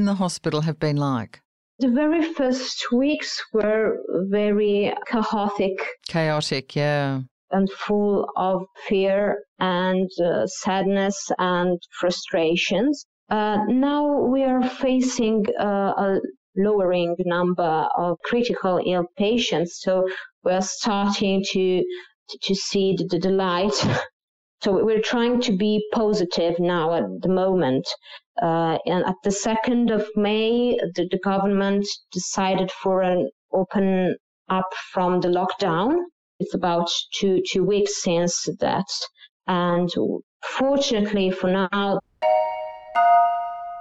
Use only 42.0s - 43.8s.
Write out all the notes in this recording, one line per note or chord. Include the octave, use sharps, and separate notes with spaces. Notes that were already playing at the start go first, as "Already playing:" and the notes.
D#5 F#5 A#5
F5 A#5 D#6 F#6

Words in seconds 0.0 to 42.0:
the hospital have been like? The very first weeks were very chaotic. Chaotic, yeah. And full of fear and uh, sadness and frustrations. Uh, now we are facing uh, a lowering number of critical ill patients, so we're starting to to see the, the light So we're trying to be positive now at the moment. Uh, and at the 2nd of May, the, the government decided for an open up from the lockdown. It's about two, two weeks since that. And fortunately for now,